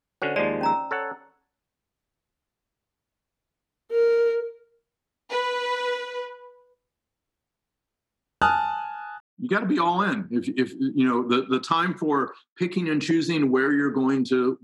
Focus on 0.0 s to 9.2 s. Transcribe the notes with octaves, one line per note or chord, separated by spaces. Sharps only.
D3 C#4 F#4 C5
D#2 F3 G#3 D5
C#4 A#5 E6
A4 C#5 F#5
A#4
B4
G#5 A5 D#6 F6 F#6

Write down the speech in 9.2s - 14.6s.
you got to be all in. If, if you know the, the time for picking and choosing where you're going to